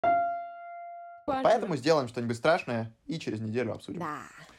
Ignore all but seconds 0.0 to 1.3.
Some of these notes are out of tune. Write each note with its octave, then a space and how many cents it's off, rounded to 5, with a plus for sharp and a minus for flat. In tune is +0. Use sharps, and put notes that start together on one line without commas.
F5 -20